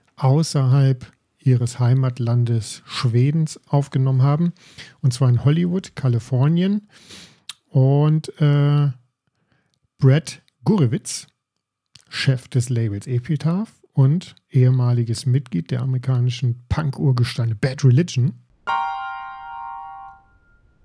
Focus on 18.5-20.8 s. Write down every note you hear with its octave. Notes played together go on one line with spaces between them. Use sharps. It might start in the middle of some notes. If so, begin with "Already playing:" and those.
G5 A#5 C6 C#6 F6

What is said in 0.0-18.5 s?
außerhalb ihres Heimatlandes Schwedens aufgenommen haben. Und zwar in Hollywood, Kalifornien. Und äh, Brad Gurewitz, Chef des Labels Epitaph und ehemaliges Mitglied der amerikanischen Punk-Urgesteine Bad Religion,